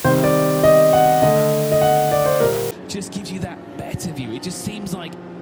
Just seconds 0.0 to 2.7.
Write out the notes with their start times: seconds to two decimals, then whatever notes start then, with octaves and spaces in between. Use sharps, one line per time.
0.04 C3 D#3 G3 C5
0.24 D5
0.63 D#5
0.93 F#5
1.22 D3 A3 D#5
1.72 D#5
1.81 F#5
2.11 D5
2.26 C5
2.40 A#2 G3 A#3 A#4